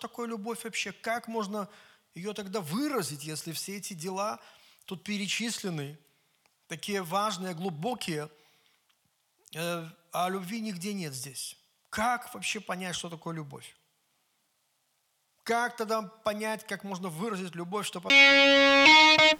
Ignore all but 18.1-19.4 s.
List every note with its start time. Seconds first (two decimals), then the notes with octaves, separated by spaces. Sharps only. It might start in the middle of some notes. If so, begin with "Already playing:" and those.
Already playing: C#4
18.85 D#4
19.18 D#4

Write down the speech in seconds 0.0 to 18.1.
такое любовь вообще? Как можно ее тогда выразить, если все эти дела тут перечислены, такие важные, глубокие– а любви нигде нет здесь. Как вообще понять, что такое любовь? Как тогда понять, как можно выразить любовь, чтобы